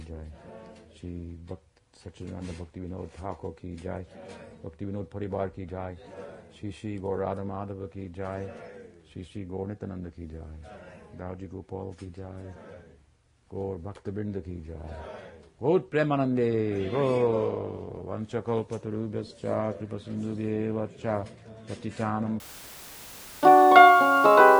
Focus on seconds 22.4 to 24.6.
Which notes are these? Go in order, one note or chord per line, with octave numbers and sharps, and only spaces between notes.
D4 F#4 D5
F5 C#6
C#4
G#3 E6
G4 B4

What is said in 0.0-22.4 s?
jai, Sri Bhakti Sachidananda Bhakti Vinod Thakur ki jai, Bhakti Vinod Paribar ki jai, Shri Shri Gaur Radha Madhava ki jai, Shri Shri Gaur Nityananda ki jai, Dauji Gopal ki jai, Gaur Bhakta Brinda ki jai, Gaur Premanande, Gaur Vanchakalpatarubhyascha Kripasindhubhyevacha Patitanam